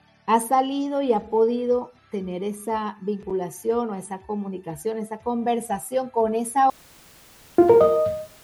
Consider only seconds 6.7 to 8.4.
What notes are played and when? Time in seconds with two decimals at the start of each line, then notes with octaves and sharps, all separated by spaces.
7.58 F4
7.70 A#4
7.81 D#5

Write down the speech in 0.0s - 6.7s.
ha salido y ha podido tener esa vinculación o esa comunicación, esa conversación con esa